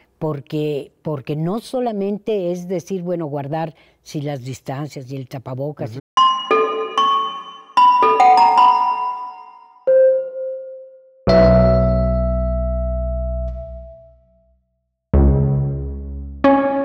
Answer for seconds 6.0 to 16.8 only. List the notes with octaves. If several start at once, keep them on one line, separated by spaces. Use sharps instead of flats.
C6
A4
C#6
B5
A4
F#5
A#5
B5
C5
B1 E5
C#2
C#4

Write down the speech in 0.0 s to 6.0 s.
Porque, porque no solamente es decir, bueno, guardar si las distancias y el tapabocas y